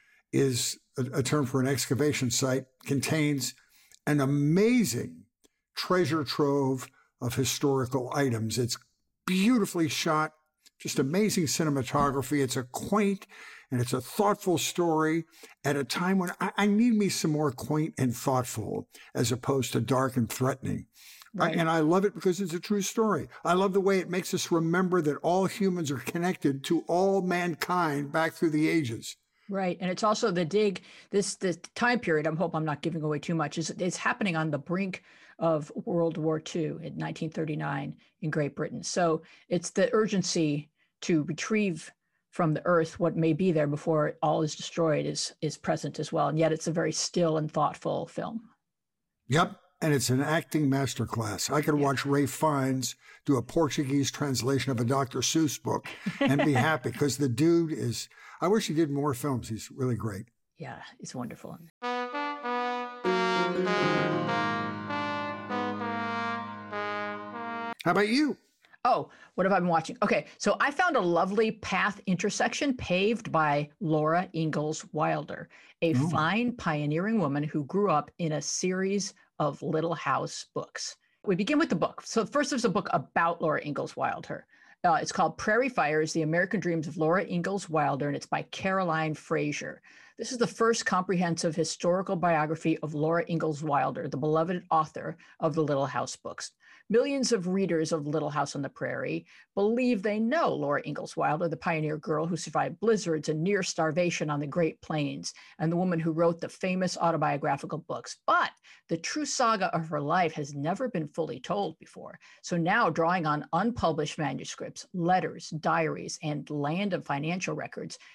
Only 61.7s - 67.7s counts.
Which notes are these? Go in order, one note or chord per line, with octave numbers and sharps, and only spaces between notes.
B3
D4
B3
F#3 A#3
F3
F#3
F3 G#3
F3
D#3
D#3
A#2
G#2 A#3
D4
G#2 B3
A#3
G#3
A#3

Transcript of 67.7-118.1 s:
How about you? Oh, what have I been watching? Okay, so I found a lovely path intersection paved by Laura Ingalls Wilder, a oh. fine pioneering woman who grew up in a series of Little House books. We begin with the book. So first, there's a book about Laura Ingalls Wilder. Uh, it's called Prairie Fires The American Dreams of Laura Ingalls Wilder, and it's by Caroline Fraser. This is the first comprehensive historical biography of Laura Ingalls Wilder, the beloved author of the Little House books. Millions of readers of Little House on the Prairie believe they know Laura Ingalls Wilder, the pioneer girl who survived blizzards and near starvation on the Great Plains, and the woman who wrote the famous autobiographical books. But the true saga of her life has never been fully told before. So now, drawing on unpublished manuscripts, letters, diaries, and land of financial records,